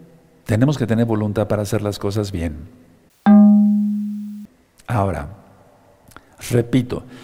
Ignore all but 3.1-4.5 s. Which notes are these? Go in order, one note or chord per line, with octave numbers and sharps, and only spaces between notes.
G#3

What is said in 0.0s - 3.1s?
Tenemos que tener voluntad para hacer las cosas bien.